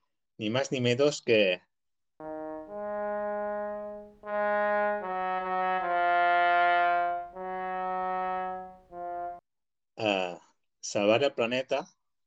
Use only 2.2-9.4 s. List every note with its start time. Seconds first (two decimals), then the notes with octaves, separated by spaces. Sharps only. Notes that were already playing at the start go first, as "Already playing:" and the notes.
Already playing: D#3
2.69 G#3
4.25 G#3
5.02 F#3
5.41 F#3
5.81 F3
7.35 F#3
8.91 F3